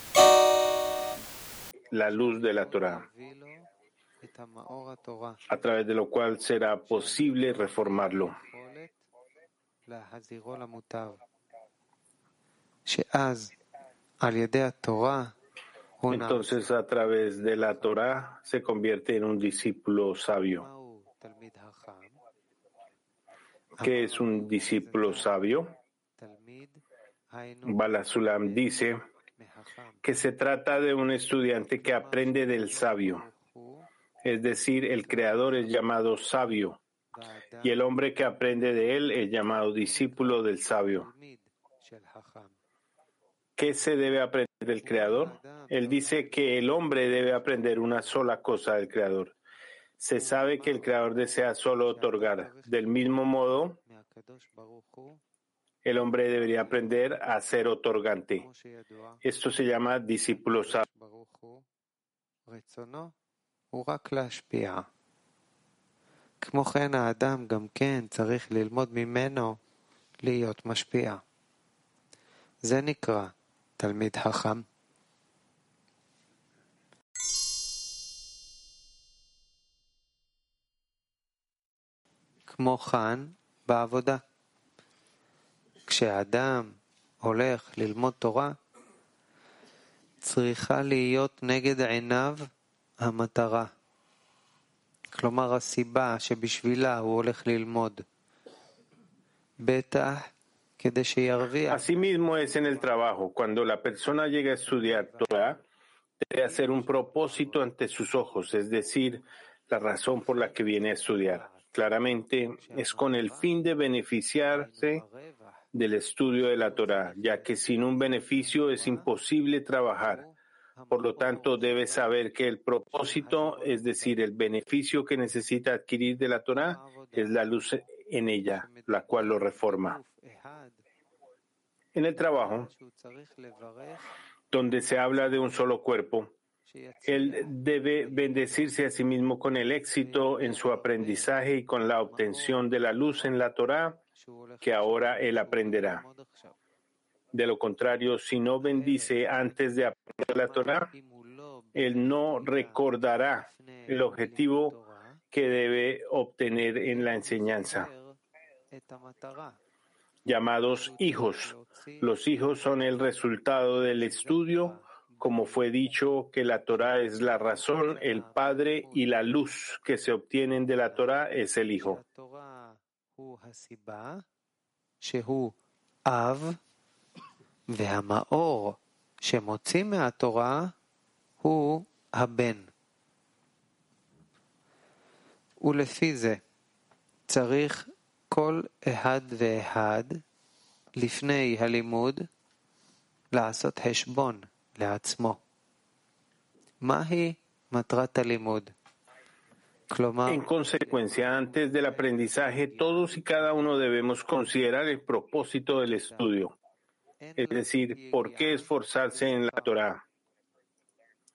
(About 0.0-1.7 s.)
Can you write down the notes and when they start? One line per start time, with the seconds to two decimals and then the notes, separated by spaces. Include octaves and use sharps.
0.15 D#4 F#4 D5 C#6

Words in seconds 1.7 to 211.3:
la luz de la Torah. A través de lo cual será posible reformarlo. Entonces, a través de la Torah se convierte en un discípulo sabio. ¿Qué es un discípulo sabio? Balasulam dice que se trata de un estudiante que aprende del sabio es decir, el creador es llamado sabio y el hombre que aprende de él es llamado discípulo del sabio. ¿Qué se debe aprender del creador? Él dice que el hombre debe aprender una sola cosa del creador. Se sabe que el creador desea solo otorgar. Del mismo modo, el hombre debería aprender a ser otorgante. Esto se llama discípulo sabio. הוא רק להשפיע. כמו כן האדם גם כן צריך ללמוד ממנו להיות משפיע. זה נקרא תלמיד חכם. כמו כן בעבודה. כשאדם הולך ללמוד תורה, צריכה להיות נגד עיניו המטרה, כלומר הסיבה שבשבילה הוא הולך ללמוד. בטח כדי שירוויח. Asimismo es en el trabajo. Cuando la persona llega a estudiar Torah, debe hacer un propósito ante sus ojos, es decir, la razón por la que viene a estudiar. Claramente es con el fin de beneficiarse del estudio de la Torah, ya que sin un beneficio es imposible trabajar. Por lo tanto, debe saber que el propósito, es decir, el beneficio que necesita adquirir de la Torah, es la luz en ella, la cual lo reforma. En el trabajo, donde se habla de un solo cuerpo, él debe bendecirse a sí mismo con el éxito en su aprendizaje y con la obtención de la luz en la Torah que ahora él aprenderá. De lo contrario, si no bendice antes de aprender la Torah, él no recordará el objetivo que debe obtener en la enseñanza. Llamados hijos. Los hijos son el resultado del estudio, como fue dicho que la Torah es la razón, el Padre y la luz que se obtienen de la Torah es el Hijo. והמאור שמוציא מהתורה הוא הבן. ולפי זה צריך כל אחד ואחד לפני הלימוד לעשות חשבון לעצמו. מהי מטרת הלימוד? En consecuencia, antes del aprendizaje, todos y cada uno debemos considerar el propósito del estudio. Es decir, ¿por qué esforzarse en la Torah?